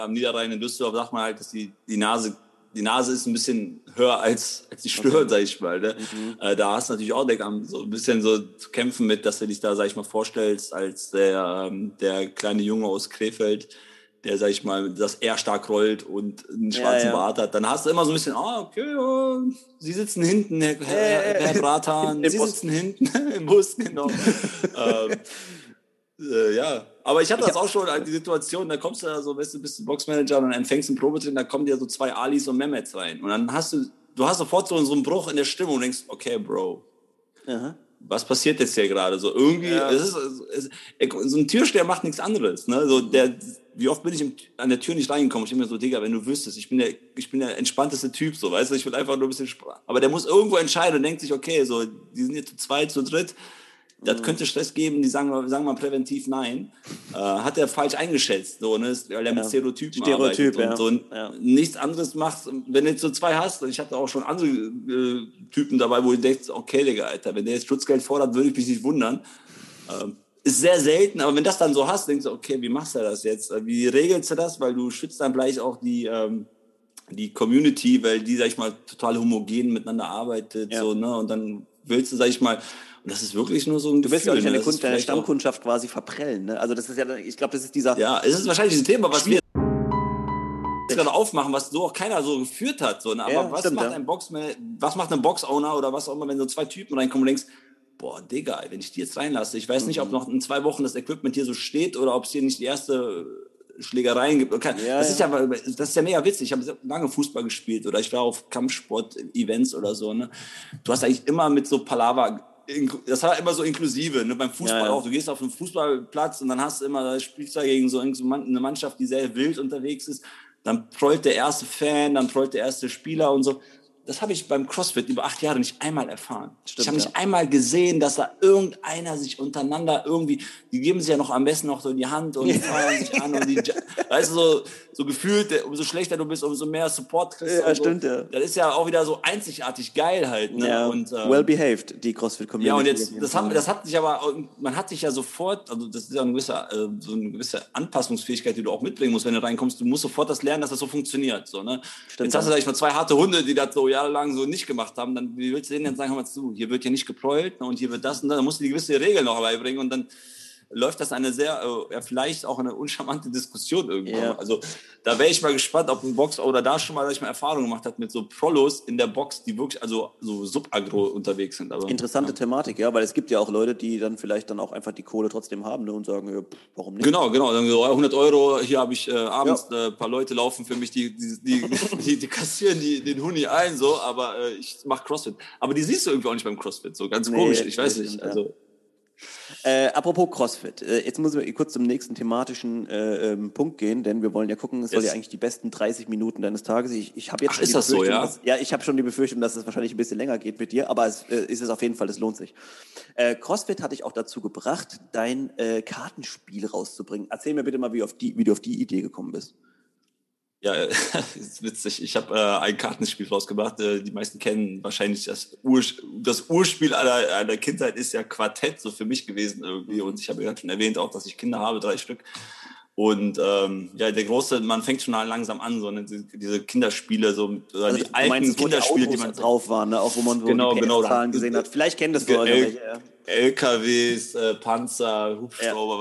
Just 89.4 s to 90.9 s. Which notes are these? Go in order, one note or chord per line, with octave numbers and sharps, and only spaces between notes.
D2 C3 G#3
B5
B5
B5